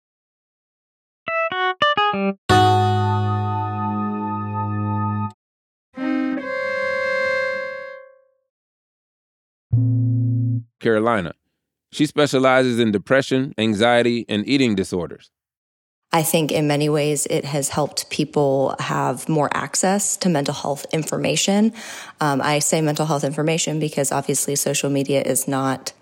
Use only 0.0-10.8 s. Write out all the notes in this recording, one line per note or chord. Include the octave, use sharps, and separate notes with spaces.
E5
F#4
D5
G#4
G3
G#2 F#4 A5 D#6
C4 D#4
C5 C#5
A#2 C4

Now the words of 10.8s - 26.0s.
Carolina. She specializes in depression, anxiety, and eating disorders. I think in many ways it has helped people have more access to mental health information. Um, I say mental health information because obviously social media is not